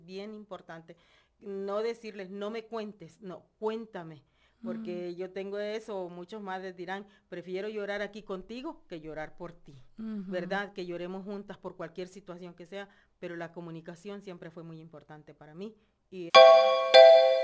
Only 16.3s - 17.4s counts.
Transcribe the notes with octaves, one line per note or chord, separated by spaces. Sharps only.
C5 E5 G5 C#6
C5 E5 G5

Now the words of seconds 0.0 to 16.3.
bien importante. No decirles, no me cuentes, no, cuéntame porque yo tengo eso, muchos madres dirán, prefiero llorar aquí contigo que llorar por ti, ¿verdad? Que lloremos juntas por cualquier situación que sea, pero la comunicación siempre fue muy importante para mí y